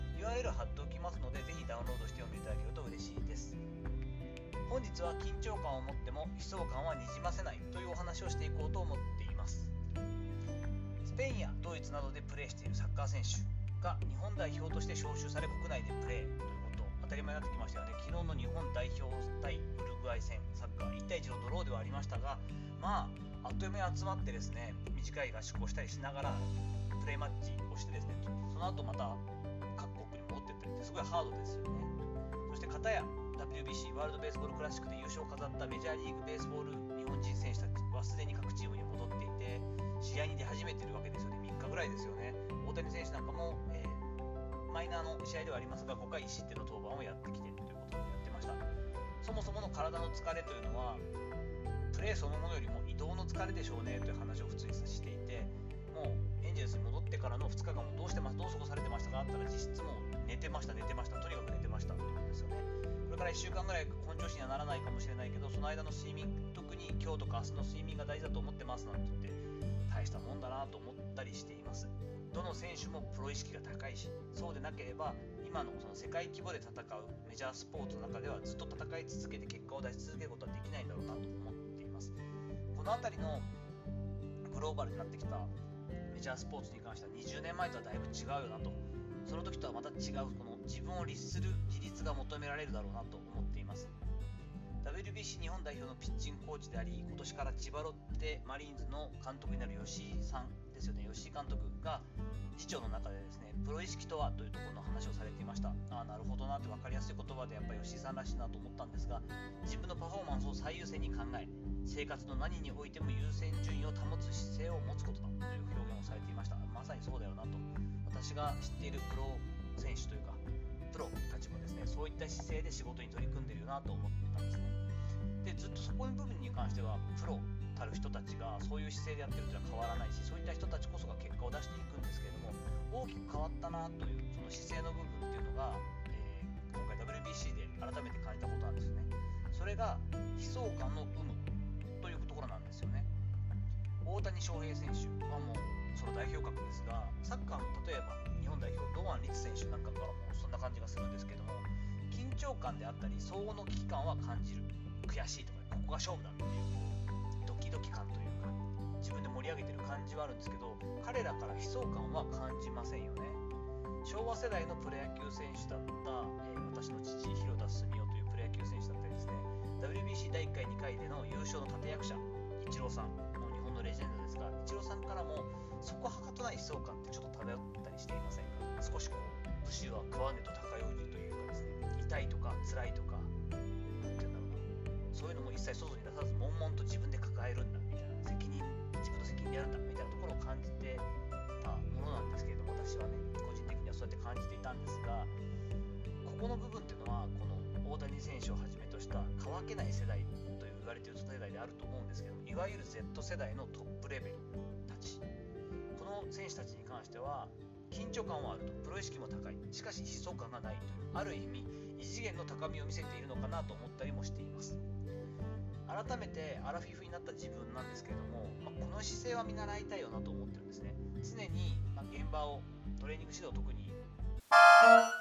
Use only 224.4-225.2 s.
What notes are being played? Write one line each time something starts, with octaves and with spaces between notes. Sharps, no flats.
D#5 F5 G#5 A5 C6 D6
A#3 E5 F6
F#6